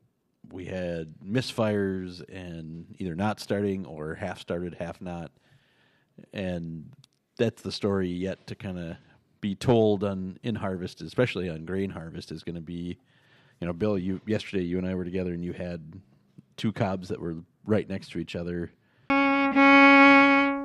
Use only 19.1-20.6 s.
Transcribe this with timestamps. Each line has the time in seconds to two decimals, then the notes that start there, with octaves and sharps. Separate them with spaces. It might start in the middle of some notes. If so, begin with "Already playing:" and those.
Already playing: C#4
19.54 C#4